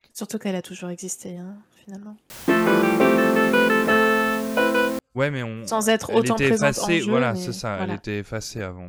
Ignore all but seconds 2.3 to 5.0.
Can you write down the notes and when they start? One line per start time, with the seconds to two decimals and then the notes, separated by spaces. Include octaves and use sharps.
2.48 F3 A3 A4
2.66 E3 G3 B4
2.83 G4
3.00 A3 C4 G4
3.18 A4
3.35 A4
3.53 B4
3.69 A4
3.87 A3 C4 A4
4.57 C4 E4 B4
4.74 B4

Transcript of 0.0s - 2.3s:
Surtout qu'elle a toujours existé hein, finalement.